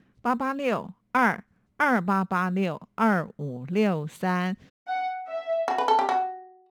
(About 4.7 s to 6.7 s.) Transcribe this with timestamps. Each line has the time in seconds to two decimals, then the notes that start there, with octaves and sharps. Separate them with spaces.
4.88 F#5
5.28 E5
5.68 F#4
5.78 B4
5.88 A4
5.99 G4
6.09 F#4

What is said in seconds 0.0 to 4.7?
八八六二。二八八六二五六三。